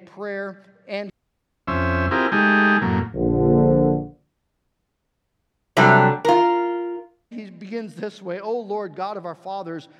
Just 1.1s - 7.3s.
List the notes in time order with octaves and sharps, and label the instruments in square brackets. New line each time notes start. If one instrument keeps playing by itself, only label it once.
[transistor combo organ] F2 C#4 C5 E5
C4 E4 F4 G4 G#4 A#4
G#3 A3 D#4 G4 G#4
F#2 A2 A#3
[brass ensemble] A#1 D3
[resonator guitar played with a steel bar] C3 F#3 G3 A3 D4
F4 A#4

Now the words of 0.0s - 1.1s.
prayer, and